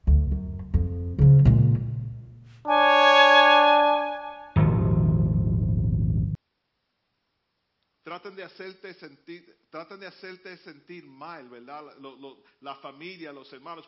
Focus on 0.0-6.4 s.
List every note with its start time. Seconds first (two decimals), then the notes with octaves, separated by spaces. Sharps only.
0.07 D2
0.32 F#2
0.74 F2
1.19 C#3 F3
1.45 A#2 G#3
2.68 D4 C#5 G#5
4.56 D#1 G#1 D#3 F3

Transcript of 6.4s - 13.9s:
Traten de hacerte sentir, traten de hacerte sentir mal, ¿verdad? la familia, los hermanos.